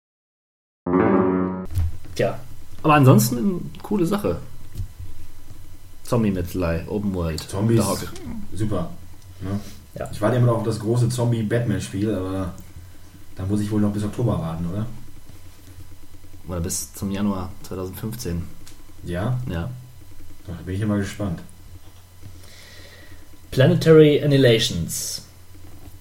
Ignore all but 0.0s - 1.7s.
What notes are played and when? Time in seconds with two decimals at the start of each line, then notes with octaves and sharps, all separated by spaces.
0.86 F2
0.93 F#2
1.00 A2
1.06 G3
1.13 F#2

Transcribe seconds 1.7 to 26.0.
Tja. Aber ansonsten eine coole Sache. Zombie-Metzelei, Open World. Zombies, Dog. super. Ne? Ja. Ich warte immer noch auf das große Zombie-Batman-Spiel, aber da muss ich wohl noch bis Oktober warten, oder? Oder bis zum Januar 2015. Ja, Ja. da bin ich immer gespannt. Planetary Annihilations.